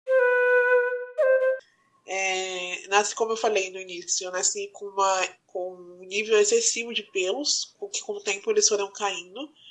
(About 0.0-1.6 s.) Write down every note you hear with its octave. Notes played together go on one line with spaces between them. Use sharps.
C5
B4
D#5
C5
C5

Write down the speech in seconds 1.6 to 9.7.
É, nasci, como eu falei no início, eu nasci com, uma, com um nível excessivo de pelos, que com o tempo eles foram caindo,